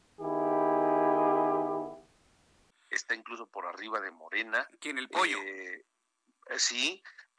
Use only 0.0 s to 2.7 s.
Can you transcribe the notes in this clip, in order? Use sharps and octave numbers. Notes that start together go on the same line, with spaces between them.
D#3 B3 E4 G4 G#4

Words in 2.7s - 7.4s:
está incluso por arriba de Morena. ¿Quién el pollo? Eh, eh, sí,